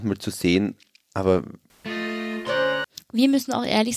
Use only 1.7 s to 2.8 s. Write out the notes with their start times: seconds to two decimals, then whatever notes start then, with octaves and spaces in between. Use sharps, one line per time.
1.86 A3 F4 D#5
2.47 D3 C#4 C5 D5 A#5 C6 F#6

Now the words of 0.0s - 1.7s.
mal zu sehen, aber